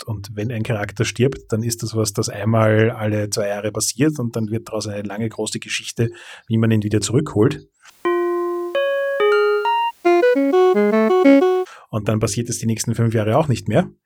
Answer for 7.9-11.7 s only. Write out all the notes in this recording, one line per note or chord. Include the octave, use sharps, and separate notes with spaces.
F4
C#5
G#4
F6
A#5
F4
B4
C#4
F#4
G#3
A3
F#4
C#4
F#4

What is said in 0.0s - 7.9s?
Und wenn ein Charakter stirbt, dann ist das was, das einmal alle zwei Jahre passiert und dann wird daraus eine lange große Geschichte, wie man ihn wieder zurückholt.